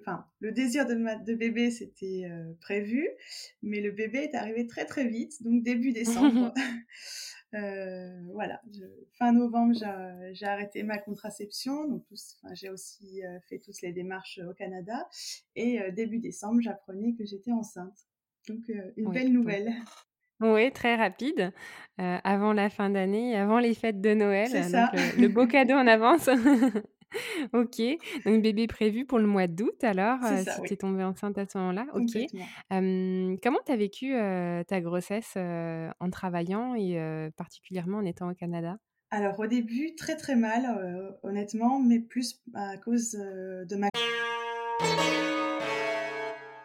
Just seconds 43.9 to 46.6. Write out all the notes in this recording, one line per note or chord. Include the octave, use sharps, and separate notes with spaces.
A#3
E2 C4 A4
B3 D#4 C#5
C#3 A3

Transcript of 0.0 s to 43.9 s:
Enfin, le désir de, ma, de bébé, c'était euh, prévu, mais le bébé est arrivé très très vite, donc début décembre. Voilà, je, fin novembre, j'ai arrêté ma contraception, donc j'ai aussi fait toutes les démarches au Canada, et début décembre, j'apprenais que j'étais enceinte. Donc, une oui, belle nouvelle. Oui, très rapide, euh, avant la fin d'année, avant les fêtes de Noël. Donc le, le, beau cadeau en avance. ok, donc bébé prévu pour le mois d'août alors, euh, ça, si oui. tu es tombée enceinte à ce moment-là. Ok. Euh, comment tu as vécu euh, ta grossesse en travaillant et particulièrement en étant au Canada? Alors au début, très très mal, euh, honnêtement, mais plus à cause euh, de ma